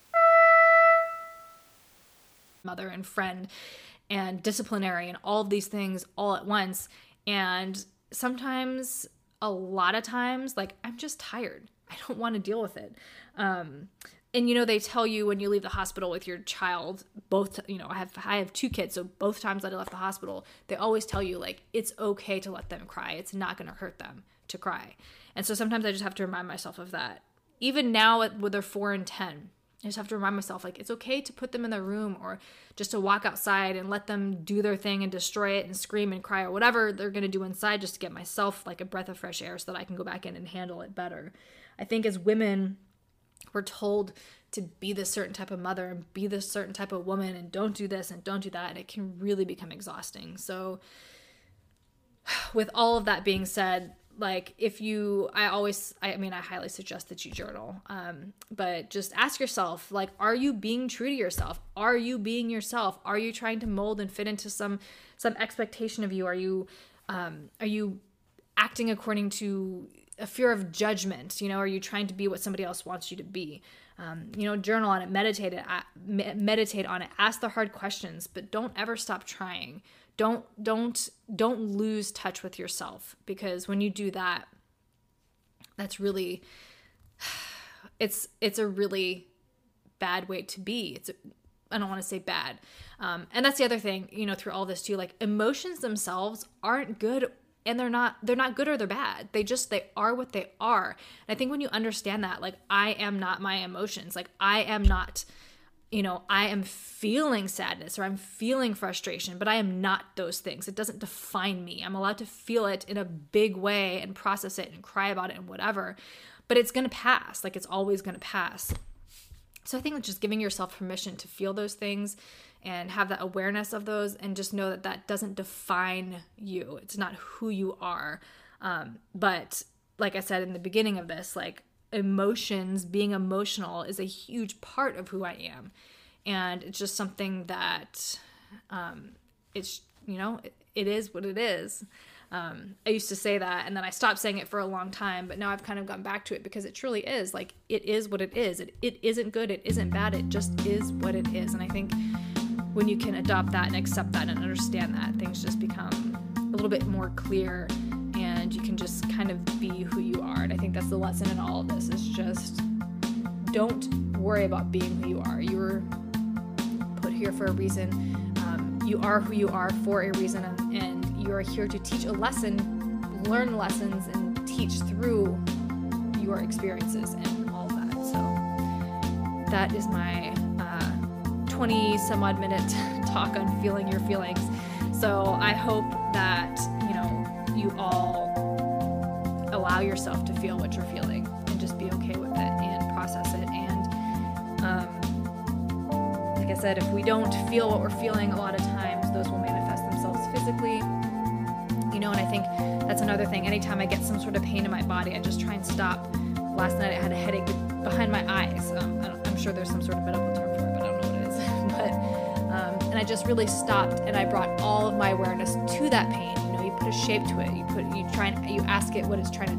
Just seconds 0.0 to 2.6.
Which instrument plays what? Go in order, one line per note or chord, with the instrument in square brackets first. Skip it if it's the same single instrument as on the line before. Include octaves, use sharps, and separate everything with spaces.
[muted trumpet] E5